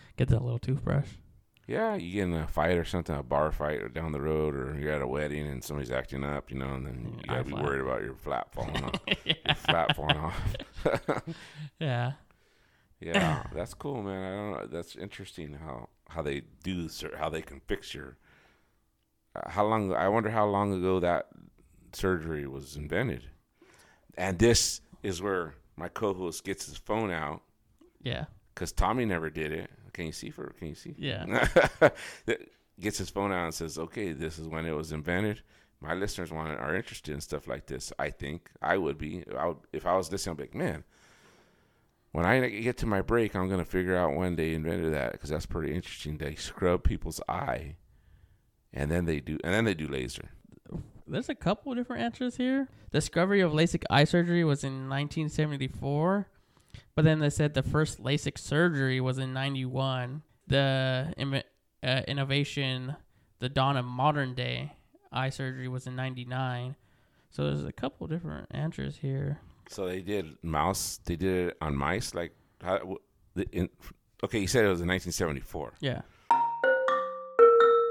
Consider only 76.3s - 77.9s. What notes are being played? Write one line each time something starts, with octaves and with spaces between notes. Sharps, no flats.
A#5
C5
D6
A#4
E6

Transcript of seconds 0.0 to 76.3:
get that little toothbrush. yeah, you get in a fight or something, a bar fight or down the road, or you're at a wedding and somebody's acting up, you know, and then you gotta be flap. worried about your flap falling off. yeah. Your flap falling off. yeah. Yeah, that's cool, man. I don't know. That's interesting how how they do how they can fix your. Uh, how long? I wonder how long ago that surgery was invented. And this is where my co-host gets his phone out Yeah. because Tommy never did it. Can you see for? Can you see? Yeah. gets his phone out and says, "Okay, this is when it was invented." My listeners want are interested in stuff like this. I think I would be. I would, if I was listening, I'd be like, "Man, when I get to my break, I'm gonna figure out when they invented that because that's pretty interesting. They scrub people's eye, and then they do, and then they do laser. There's a couple of different answers here. Discovery of LASIK eye surgery was in 1974, but then they said the first LASIK surgery was in 91. The uh, innovation, the dawn of modern day eye surgery was in 99. So there's a couple different answers here. So they did mouse. They did it on mice. Like, how, the, in, okay, you said it was in 1974. Yeah.